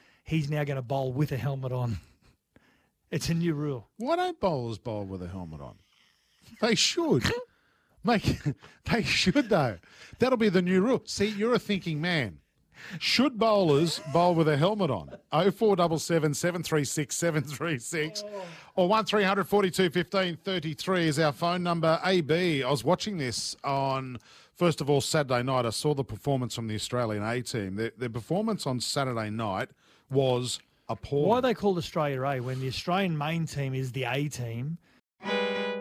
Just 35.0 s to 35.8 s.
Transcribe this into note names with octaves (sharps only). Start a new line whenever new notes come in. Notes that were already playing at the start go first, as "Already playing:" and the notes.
G3 G#3 B4